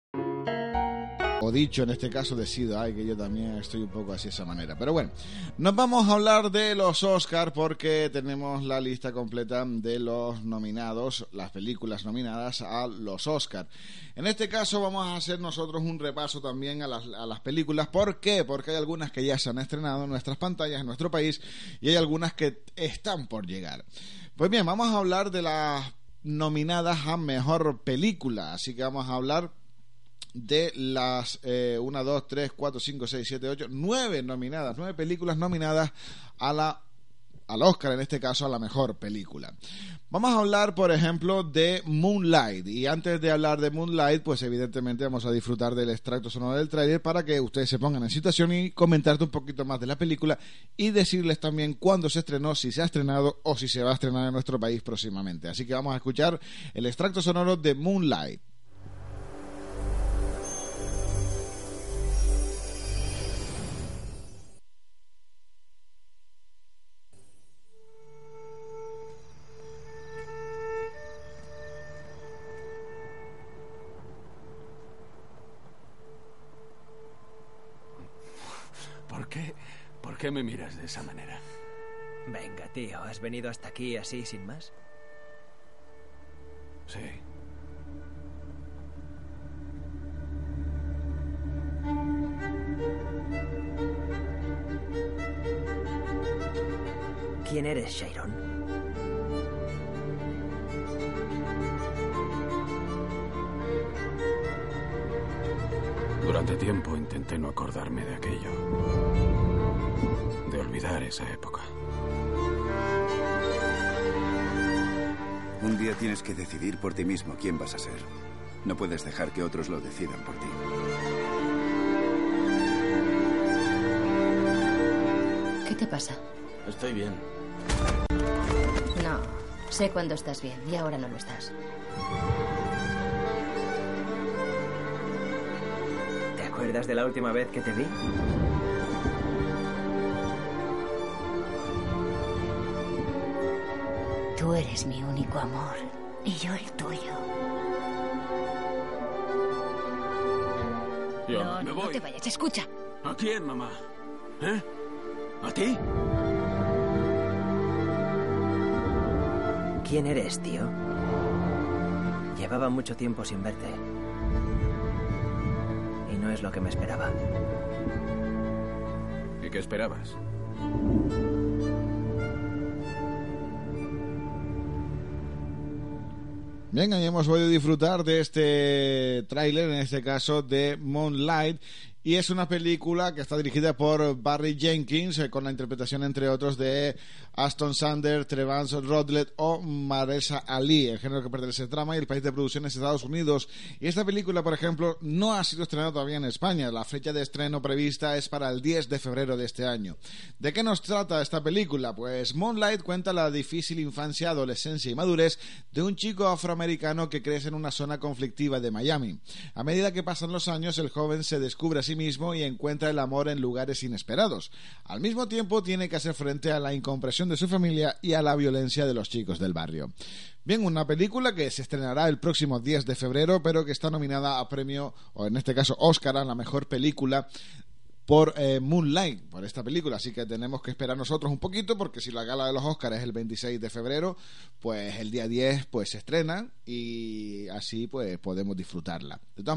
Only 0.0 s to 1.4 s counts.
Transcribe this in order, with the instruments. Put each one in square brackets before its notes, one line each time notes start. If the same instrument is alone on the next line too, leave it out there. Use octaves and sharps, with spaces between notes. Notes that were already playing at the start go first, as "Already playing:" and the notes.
[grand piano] C#3 F4
[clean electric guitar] A#3 [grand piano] E5
[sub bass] B1 [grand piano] F#5 G5 A#5
[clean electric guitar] F#4 G#4 [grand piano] E5 F#6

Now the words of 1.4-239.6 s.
o dicho en este caso, decido, ay, que yo también estoy un poco así de esa manera. Pero bueno, nos vamos a hablar de los Oscar porque tenemos la lista completa de los nominados, las películas nominadas a los Oscar. En este caso vamos a hacer nosotros un repaso también a las, a las películas. ¿Por qué? Porque hay algunas que ya se han estrenado en nuestras pantallas, en nuestro país, y hay algunas que están por llegar. Pues bien, vamos a hablar de las nominadas a mejor película. Así que vamos a hablar de las 1, 2, 3, 4, 5, 6, 7, 8, 9 nominadas, 9 películas nominadas a la al Oscar, en este caso a la mejor película. Vamos a hablar, por ejemplo, de Moonlight. Y antes de hablar de Moonlight, pues evidentemente vamos a disfrutar del extracto sonoro del tráiler para que ustedes se pongan en situación y comentarte un poquito más de la película y decirles también cuándo se estrenó, si se ha estrenado o si se va a estrenar en nuestro país próximamente. Así que vamos a escuchar el extracto sonoro de Moonlight. ¿Por qué me miras de esa manera? Venga, tío, ¿has venido hasta aquí así sin más? Sí. ¿Quién eres, Sharon? Durante tiempo intenté no acordarme de aquello. De olvidar esa época. Un día tienes que decidir por ti mismo quién vas a ser. No puedes dejar que otros lo decidan por ti. ¿Qué te pasa? Estoy bien. No, sé cuándo estás bien y ahora no lo estás. ¿Te acuerdas de la última vez que te vi? Tú eres mi único amor y yo el tuyo. Yo no, me no, voy. no te vayas, escucha. ¿A quién, mamá? ¿Eh? ¿A ti? ¿Quién eres, tío? Llevaba mucho tiempo sin verte. Y no es lo que me esperaba. ¿Y qué esperabas? Bien, ahí hemos podido disfrutar de este tráiler, en este caso de Moonlight, y es una película que está dirigida por Barry Jenkins eh, con la interpretación entre otros de Aston Sander, Trevance Rodlet o Maresa Ali, el género que pertenece al trama y el país de producción es Estados Unidos. Y esta película, por ejemplo, no ha sido estrenada todavía en España. La fecha de estreno prevista es para el 10 de febrero de este año. ¿De qué nos trata esta película? Pues Moonlight cuenta la difícil infancia, adolescencia y madurez de un chico afroamericano que crece en una zona conflictiva de Miami. A medida que pasan los años, el joven se descubre a sí mismo y encuentra el amor en lugares inesperados. Al mismo tiempo tiene que hacer frente a la incomprensión de su familia y a la violencia de los chicos del barrio. Bien, una película que se estrenará el próximo 10 de febrero, pero que está nominada a premio, o en este caso Oscar, a la mejor película por eh, Moonlight, por esta película. Así que tenemos que esperar nosotros un poquito, porque si la gala de los Oscars es el 26 de febrero, pues el día 10 pues se estrena y así pues podemos disfrutarla. De todas